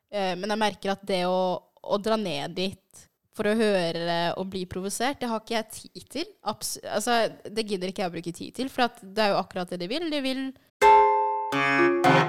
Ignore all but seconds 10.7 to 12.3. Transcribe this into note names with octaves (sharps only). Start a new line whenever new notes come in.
G#4 C5 A5
C#3 D6
F4
C3 D#3 F3 F4 F#5